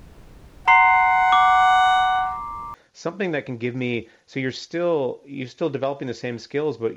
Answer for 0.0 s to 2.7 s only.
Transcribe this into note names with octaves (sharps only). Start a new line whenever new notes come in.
F#5 A#5 C6 C7
D6